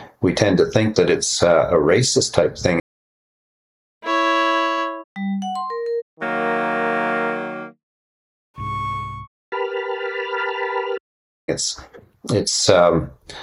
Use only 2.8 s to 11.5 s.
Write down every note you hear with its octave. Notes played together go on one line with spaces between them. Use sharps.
E4 C#5
G3
F#5
C6
A#4
A#4
D#3 F#3 A#3
C2 G#2 C#6
G4 A#4 B4 A5 B5 F6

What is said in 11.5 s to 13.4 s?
It's it's um,